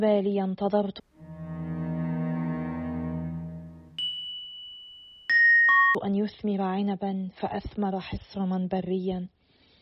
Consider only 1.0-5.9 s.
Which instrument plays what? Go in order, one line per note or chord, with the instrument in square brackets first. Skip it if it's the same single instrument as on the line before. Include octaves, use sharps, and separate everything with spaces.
[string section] E2 D#3
[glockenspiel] F#7
A#6
C#6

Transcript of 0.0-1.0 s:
بالي انتظرت